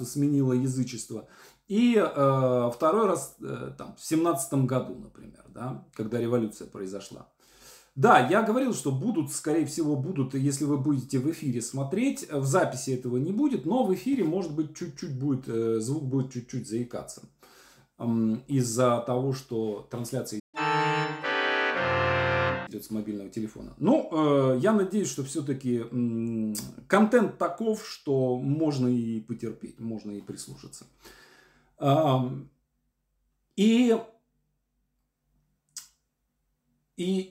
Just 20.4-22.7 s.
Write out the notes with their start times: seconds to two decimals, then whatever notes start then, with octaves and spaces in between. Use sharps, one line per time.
20.56 D3 D#3 A4 E6 A6
21.23 B3 C#4 D#4 G4 A4 B4
21.74 F#2 C3 C4 D4 F4